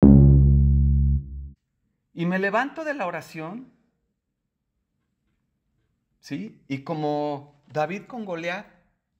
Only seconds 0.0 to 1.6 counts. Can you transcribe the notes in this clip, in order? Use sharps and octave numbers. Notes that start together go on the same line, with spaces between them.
C#2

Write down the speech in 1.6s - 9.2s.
Y me levanto de la oración, ¿sí? Y como David con Goliat,